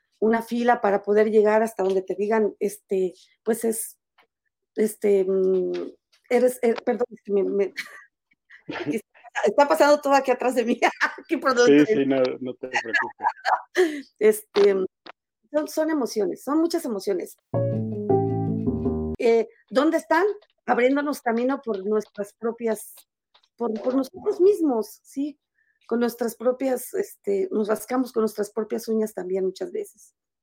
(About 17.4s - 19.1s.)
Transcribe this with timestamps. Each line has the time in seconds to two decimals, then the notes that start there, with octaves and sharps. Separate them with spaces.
17.53 A#1 C#5
17.72 A2
17.92 G#3
18.09 A1 G4
18.29 A1
18.48 A2
18.66 D#2
18.85 D#2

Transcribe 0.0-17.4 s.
una fila para poder llegar hasta donde te digan, este, pues es, este, eres, er, perdón, me, está pasando todo aquí atrás de mí. sí, sí, no, no te preocupes. Este, son, emociones, son muchas emociones.